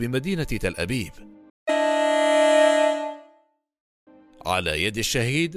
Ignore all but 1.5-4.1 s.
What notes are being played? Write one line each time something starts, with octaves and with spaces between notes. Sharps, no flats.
D4 E4 D#5